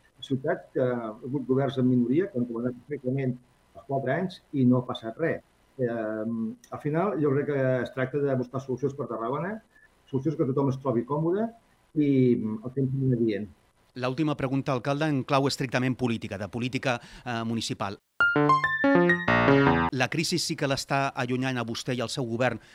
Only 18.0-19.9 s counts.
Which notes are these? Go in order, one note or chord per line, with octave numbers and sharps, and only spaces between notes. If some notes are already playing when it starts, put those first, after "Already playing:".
F6
D3
C6
A6
C#4
F3
A#6
A#1
C#3
E2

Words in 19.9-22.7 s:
La crisi sí que l'està allunyant a vostè i al seu govern